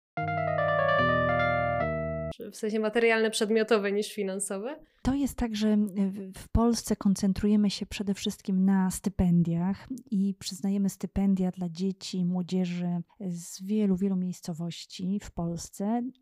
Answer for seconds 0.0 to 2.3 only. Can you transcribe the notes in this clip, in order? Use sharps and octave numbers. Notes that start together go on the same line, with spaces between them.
G2 D#3 F5
F5
E5
D#5
D5
D5
C#5
D5
E2 B2 D5
D#5
F5
F5
D#2 D#3 E5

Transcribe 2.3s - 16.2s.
w sensie materialne, przedmiotowe niż finansowe? To jest tak, że w Polsce koncentrujemy się przede wszystkim na stypendiach i przyznajemy stypendia dla dzieci i młodzieży z wielu, wielu miejscowości w Polsce.